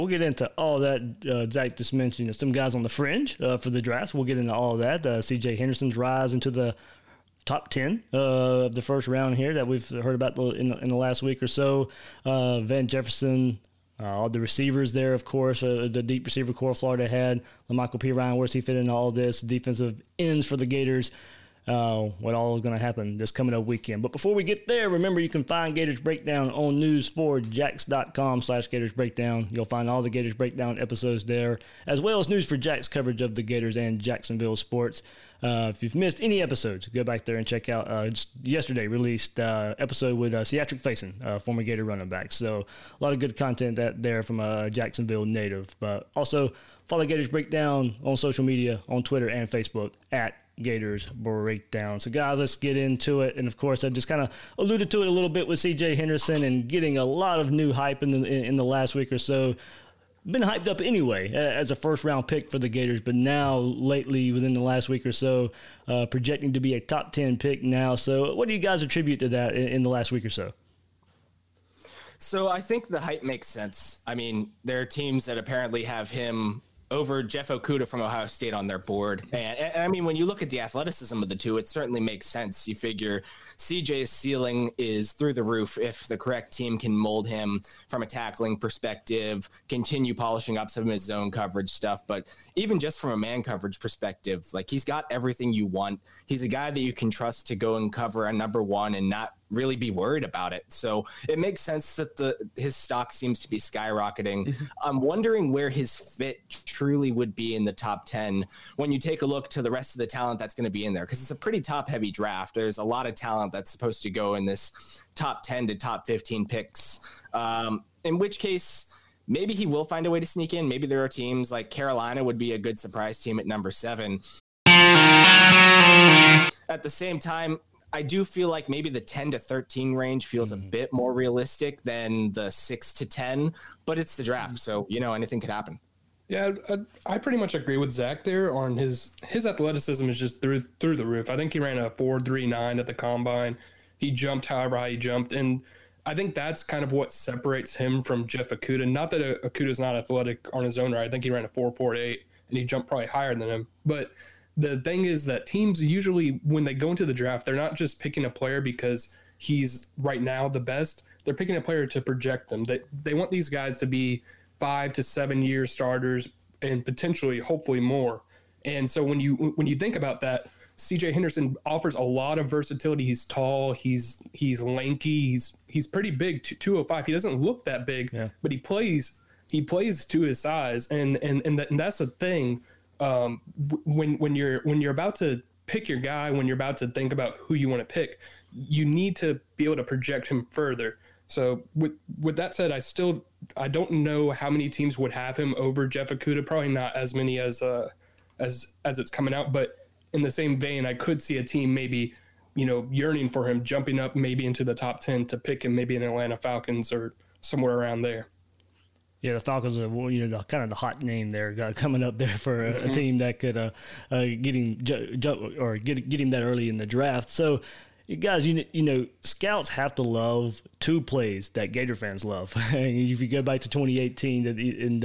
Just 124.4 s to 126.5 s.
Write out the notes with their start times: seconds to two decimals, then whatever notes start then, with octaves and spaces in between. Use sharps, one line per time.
124.67 F3
124.95 D#3
125.24 F#3
125.52 F#3
125.80 F3
126.08 D#3